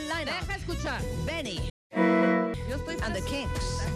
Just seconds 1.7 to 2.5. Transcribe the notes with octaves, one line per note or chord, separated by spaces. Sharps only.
F#3 A#3 E4 B4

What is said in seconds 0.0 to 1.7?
lineup, Deja escuchar. Benny